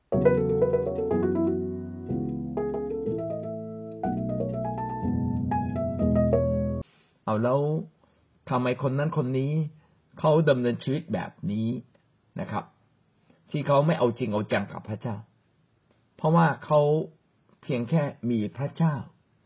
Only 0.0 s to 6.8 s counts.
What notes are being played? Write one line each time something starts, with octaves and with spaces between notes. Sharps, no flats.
E2 C#3 F#3 C#5
B4
A4
A4
B4
B4
C#5
A4
F#2 E3 B3 G#4
F#4
E4
F#4
C#2 C#3 E3 B3
G#4
G#4
A4
A2 E3 A3 A4
E5
D#5
E5
B1 B2 A3 F#5
E5
D#5
C#5
E5
G#5
A5
A5
F#1 E2 B2 G#3 B3
G#5
E5
E1 E2 B2 G#3 D#5
D#5
C#5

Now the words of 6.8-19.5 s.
เอาแล้วทำไมคนนั้นคนนี้เขาดำเนินชีวิตแบบนี้นะครับที่เขาไม่เอาจริงเอาจังกับพระเจ้าเพราะว่าเขาเพียงแค่มีพระเจ้า